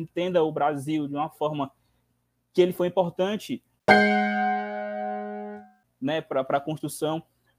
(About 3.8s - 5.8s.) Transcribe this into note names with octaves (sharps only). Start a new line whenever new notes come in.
G#3 F#5 G6 C7